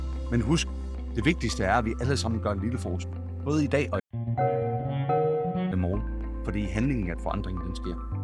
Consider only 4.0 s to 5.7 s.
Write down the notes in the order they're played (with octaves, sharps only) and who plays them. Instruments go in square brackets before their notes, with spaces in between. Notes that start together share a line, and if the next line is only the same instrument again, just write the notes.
[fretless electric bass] A#2
A#2
[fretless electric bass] C3 [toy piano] A#4 C#5 F#5
[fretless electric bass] A#2
C3
C#3
[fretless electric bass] D#3 [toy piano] A#4 C#5 F#5
[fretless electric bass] F3
F#3